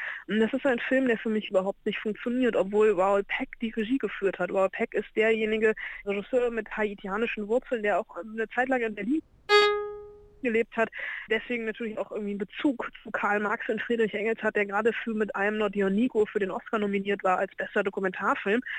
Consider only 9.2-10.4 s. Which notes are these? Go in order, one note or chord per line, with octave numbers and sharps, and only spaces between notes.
G#4